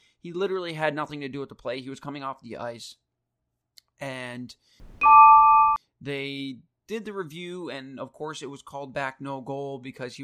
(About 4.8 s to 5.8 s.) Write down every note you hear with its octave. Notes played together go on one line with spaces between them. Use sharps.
A5 D6 D#7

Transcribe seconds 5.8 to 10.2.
they did the review, and of course, it was called back no goal because he